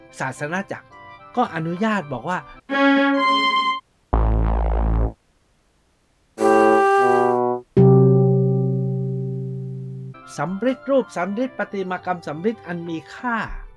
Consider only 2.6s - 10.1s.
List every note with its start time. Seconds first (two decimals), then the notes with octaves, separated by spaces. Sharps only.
2.73 C#4
3.19 C6
4.13 A1
6.40 A2 G4
7.01 B2
7.77 C3 F#3 G4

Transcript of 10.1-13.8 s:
สำริดรูปสำริดประติมากรรมสำริดอันมีค่า